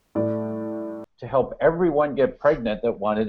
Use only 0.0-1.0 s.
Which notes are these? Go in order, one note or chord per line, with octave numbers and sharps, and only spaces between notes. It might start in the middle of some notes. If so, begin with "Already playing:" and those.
A2 A3 D5